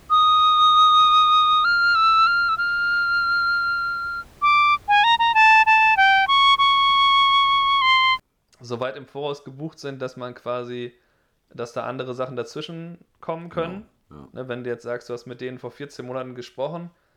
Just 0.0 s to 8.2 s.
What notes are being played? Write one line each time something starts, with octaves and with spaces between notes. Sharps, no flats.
D#6
F6
E6
F6
E6
F6
D6
G#5
A#5
A#5
A5
A5
G5
C#6
C#6
C6